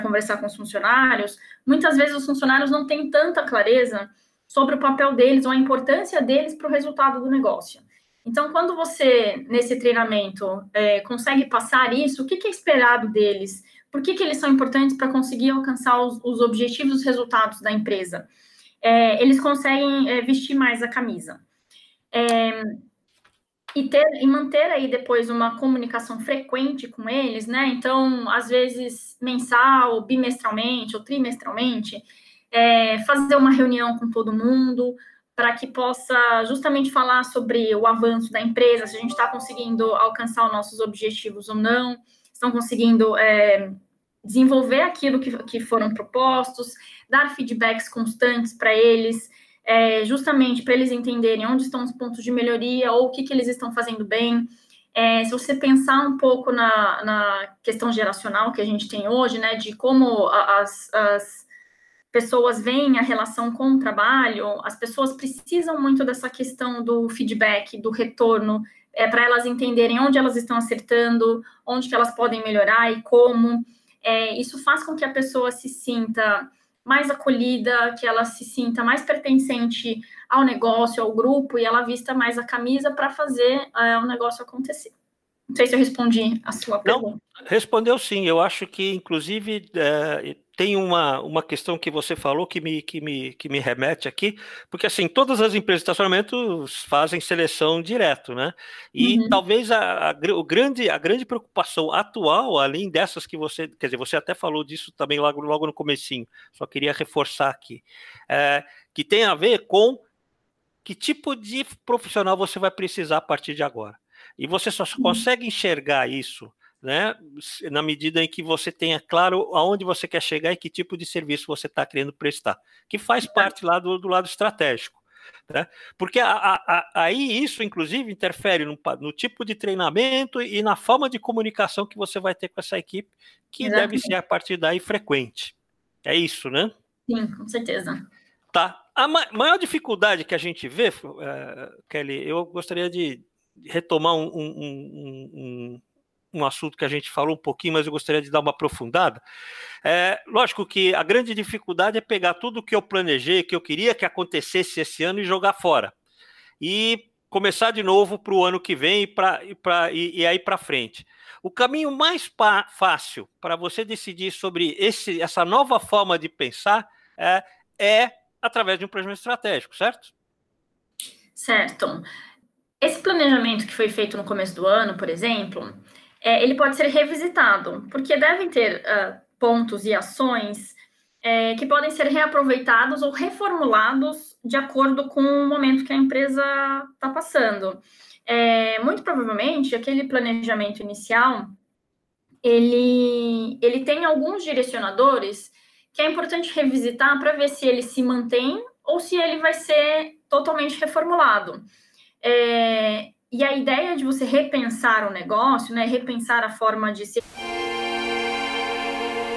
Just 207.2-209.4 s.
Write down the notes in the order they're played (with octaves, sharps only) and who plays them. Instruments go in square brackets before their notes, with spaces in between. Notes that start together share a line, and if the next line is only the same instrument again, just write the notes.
[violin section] A#3 C#4 F4 A4 G5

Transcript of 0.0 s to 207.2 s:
conversar com os funcionários, muitas vezes os funcionários não têm tanta clareza sobre o papel deles ou a importância deles para o resultado do negócio. Então, quando você, nesse treinamento, é, consegue passar isso, o que, que, é esperado deles? Por que, que eles são importantes para conseguir alcançar os, os, objetivos, os resultados da empresa? É, eles conseguem é, vestir mais a camisa. É, e, ter, e manter aí depois uma comunicação frequente com eles, né? Então, às vezes, mensal, bimestralmente ou trimestralmente, é, fazer uma reunião com todo mundo, para que possa justamente falar sobre o avanço da empresa, se a gente está conseguindo alcançar os nossos objetivos ou não, estão conseguindo é, desenvolver aquilo que, que foram propostos, dar feedbacks constantes para eles, é, justamente para eles entenderem onde estão os pontos de melhoria ou o que, que eles estão fazendo bem. É, se você pensar um pouco na, na, questão geracional que a gente tem hoje, né, de como as, as pessoas veem a relação com o trabalho, as pessoas precisam muito dessa questão do feedback, do retorno, é, para elas entenderem onde elas estão acertando, onde que elas podem melhorar e como. é, isso faz com que a pessoa se sinta mais acolhida, que ela se sinta mais pertencente ao negócio, ao grupo, e ela vista mais a camisa para fazer é, o negócio acontecer. Não sei se eu respondi a sua pergunta. Não, respondeu sim. Eu acho que, inclusive, é, tem uma, uma questão que você falou que me, que, me, que me remete aqui, porque assim, todas as empresas de estacionamento fazem seleção direto, né? E uhum. talvez a, a, o grande, a grande preocupação atual, além dessas que você, quer dizer, você até falou disso também logo, logo no comecinho, só queria reforçar aqui, é, que tem a ver com que tipo de profissional você vai precisar a partir de agora. E você só uhum. consegue enxergar isso né, na medida em que você tenha claro aonde você quer chegar e que tipo de serviço você está querendo prestar, que faz parte lá do, do lado estratégico. Né? Porque a, a, a, aí isso, inclusive, interfere no, no, tipo de treinamento e na forma de comunicação que você vai ter com essa equipe, que Exatamente. deve ser a partir daí frequente. É isso, né? Sim, com certeza. Tá. A ma maior dificuldade que a gente vê, uh, Kelly, eu gostaria de retomar um, um, um, um assunto que a gente falou um pouquinho, mas eu gostaria de dar uma aprofundada. É, lógico que a grande dificuldade é pegar tudo que eu planejei, que eu queria que acontecesse esse ano e jogar fora. E começar de novo para o ano que vem e, pra, e, pra, e, e aí para frente. O caminho mais fácil para você decidir sobre esse, essa nova forma de pensar é, é através de um planejamento estratégico, certo? Certo. Esse planejamento que foi feito no começo do ano, por exemplo, é, ele pode ser revisitado, porque devem ter uh, pontos e ações é, que podem ser reaproveitados ou reformulados de acordo com o momento que a empresa está passando. É, muito provavelmente, aquele planejamento inicial, ele, ele tem alguns direcionadores que é importante revisitar para ver se ele se mantém ou se ele vai ser totalmente reformulado. É, e a ideia de você repensar o negócio, né, repensar a forma de se